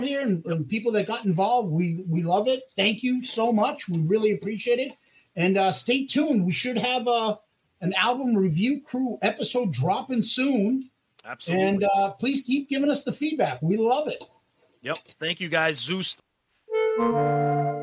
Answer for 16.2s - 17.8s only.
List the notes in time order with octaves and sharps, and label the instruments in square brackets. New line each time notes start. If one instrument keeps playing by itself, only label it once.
[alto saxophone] A4 [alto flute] B4
[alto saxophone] A#3 [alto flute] C6
[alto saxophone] D3 [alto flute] F5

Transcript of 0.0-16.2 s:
here and, and people that got involved, we we love it. Thank you so much. We really appreciate it. And uh, stay tuned. We should have a an album review crew episode dropping soon. Absolutely. And uh, please keep giving us the feedback. We love it. Yep. Thank you guys. Zeus,